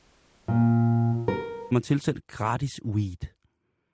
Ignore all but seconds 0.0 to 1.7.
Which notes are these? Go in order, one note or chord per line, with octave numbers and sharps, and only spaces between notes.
A#2
A#4